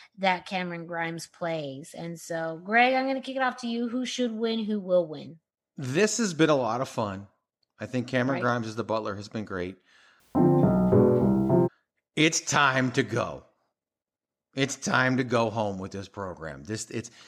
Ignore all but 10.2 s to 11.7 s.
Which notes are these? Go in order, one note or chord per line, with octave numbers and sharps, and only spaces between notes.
D3 F3 C4
B1
B2 G#3 D4
C2
C3 F3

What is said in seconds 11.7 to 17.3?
It's time to go. It's time to go home with this program. This it's